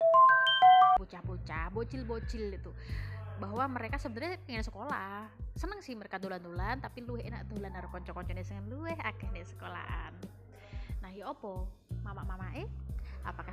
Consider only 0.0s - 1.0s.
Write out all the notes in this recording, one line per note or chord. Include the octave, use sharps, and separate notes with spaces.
E5
C6
G6
G7
F#5
D6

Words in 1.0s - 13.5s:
bocah-bocah, bocil-bocil itu bahwa mereka sebenarnya pengen sekolah seneng sih mereka dolan-dolan tapi luwih enak dolan karo kanca-kancane sing luwih akeh di sekolahan Nah, ya opo? Mama-mama eh? Apakah